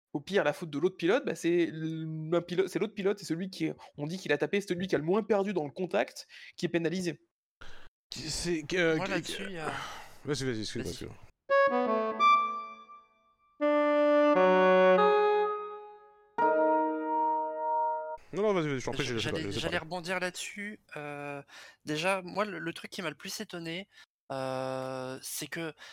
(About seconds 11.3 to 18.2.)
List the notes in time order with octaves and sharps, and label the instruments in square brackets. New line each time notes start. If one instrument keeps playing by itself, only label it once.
[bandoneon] C#5
B3
A3
D6
[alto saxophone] D4
F#3
G#4
[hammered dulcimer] D#4 A#4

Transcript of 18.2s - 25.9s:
Non, non, vas-y, je prie, J'allais rebondir là-dessus. Euh, déjà, moi, le, le, truc qui m'a le plus étonné, euh, c'est que